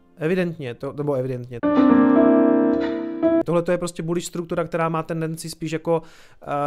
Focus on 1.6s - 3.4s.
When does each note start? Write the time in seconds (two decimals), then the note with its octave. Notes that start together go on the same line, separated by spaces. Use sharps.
1.63 D4
1.77 C4
1.89 A#3
2.16 E4
3.23 E4